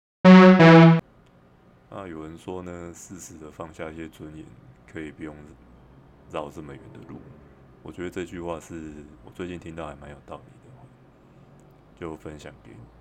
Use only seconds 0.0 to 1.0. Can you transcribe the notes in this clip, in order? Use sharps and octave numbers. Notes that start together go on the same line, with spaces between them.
F#3
E3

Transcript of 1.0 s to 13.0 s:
那有人说呢，适时的放下一些尊严，可以不用绕这么远的路。我觉得这句话是我最近听到还蛮有道理的，就分享给